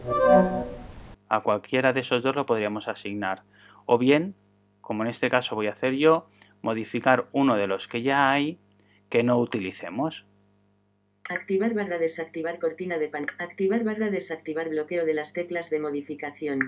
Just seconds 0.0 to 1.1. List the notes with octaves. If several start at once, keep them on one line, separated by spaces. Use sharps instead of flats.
B2
D5
C5
F#3 B3 D5
B2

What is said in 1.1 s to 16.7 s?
A cualquiera de esos dos lo podríamos asignar. O bien, como en este caso voy a hacer yo, modificar uno de los que ya hay que no utilicemos. Activar barra desactivar cortina de pan. Activar barra desactivar bloqueo de las teclas de modificación.